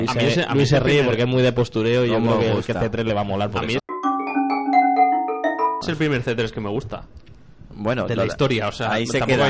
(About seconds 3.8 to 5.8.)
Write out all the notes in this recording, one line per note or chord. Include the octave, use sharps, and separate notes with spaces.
F#4
C#4 D6
G#4
A5
C#4
G#4 G#5
C#4
F#5
C#4
A4 F#5
E4
A4
E4 E5
A4 B5